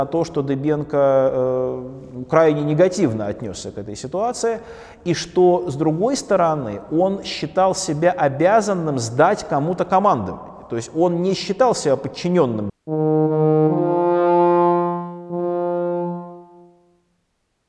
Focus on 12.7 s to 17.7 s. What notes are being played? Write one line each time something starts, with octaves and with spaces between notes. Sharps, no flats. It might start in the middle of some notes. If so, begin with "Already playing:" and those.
D#3
D#3
F3
F3